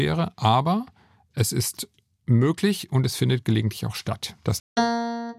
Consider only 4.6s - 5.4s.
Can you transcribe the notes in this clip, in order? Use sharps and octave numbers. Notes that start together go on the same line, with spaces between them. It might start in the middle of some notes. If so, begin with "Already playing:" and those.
A#3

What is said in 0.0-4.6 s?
wäre. Aber es ist möglich und es findet gelegentlich auch statt, dass